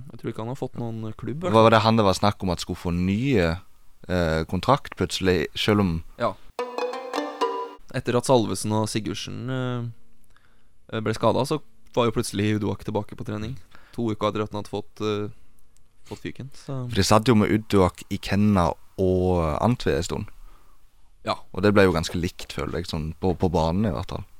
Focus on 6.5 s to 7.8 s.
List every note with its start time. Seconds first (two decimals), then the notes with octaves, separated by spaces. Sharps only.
6.59 B3
6.78 B4 G#5
6.93 C4
7.13 C4 D4 D5
7.41 G4 A#4 B5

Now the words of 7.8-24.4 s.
etter at Salvesen og Sigurdsen uh, ble skada, så var jo plutselig Udoak tilbake på trening. To uker etter at han hadde fått, eh, fått fyken. Så For de satt jo med Uduak i Kenna og Antve en stund. Ja. Og det ble jo ganske likt, føler jeg, sånn på, på banen i hvert fall.